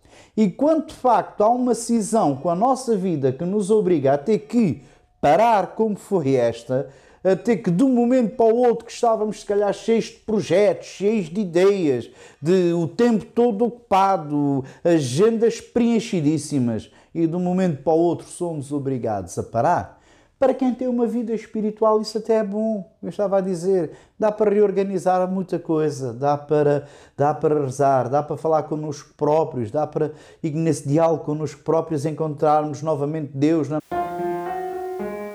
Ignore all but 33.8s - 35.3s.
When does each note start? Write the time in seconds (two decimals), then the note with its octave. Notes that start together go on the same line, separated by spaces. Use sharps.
33.91 F3 F4
34.19 F3
34.46 F#4
34.73 F#4
34.99 G#3